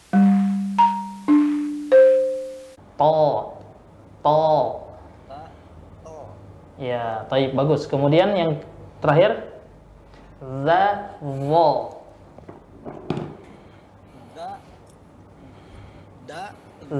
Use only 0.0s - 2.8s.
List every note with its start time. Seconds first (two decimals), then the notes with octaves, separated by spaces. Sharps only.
0.13 G3
0.79 A#5
1.28 D4
1.92 C5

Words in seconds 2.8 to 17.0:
to. To. ta to Ya, taib bagus. Kemudian yang terakhir za wo. da